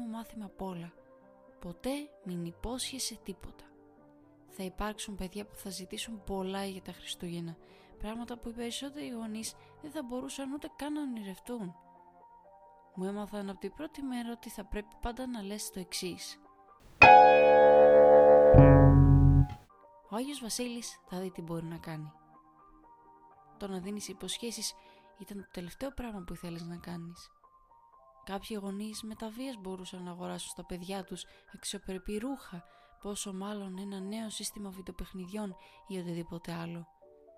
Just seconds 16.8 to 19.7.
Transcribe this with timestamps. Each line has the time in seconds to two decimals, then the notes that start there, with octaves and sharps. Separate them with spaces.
17.02 D2 F#5 G#5 D#7
18.54 F1 C#3